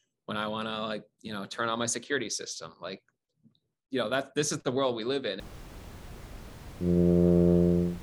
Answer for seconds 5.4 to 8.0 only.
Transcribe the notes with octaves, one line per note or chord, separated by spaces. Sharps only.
F2